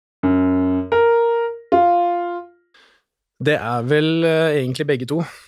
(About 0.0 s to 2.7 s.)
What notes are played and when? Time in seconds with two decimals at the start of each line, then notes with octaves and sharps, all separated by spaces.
0.23 F#2
0.92 A#4
1.72 F4